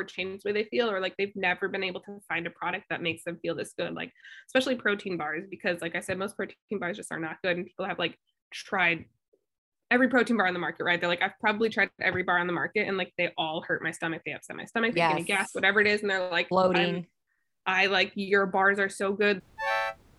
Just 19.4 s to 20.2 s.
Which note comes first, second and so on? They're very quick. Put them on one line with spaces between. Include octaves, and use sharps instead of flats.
A5 C#5 G5 E5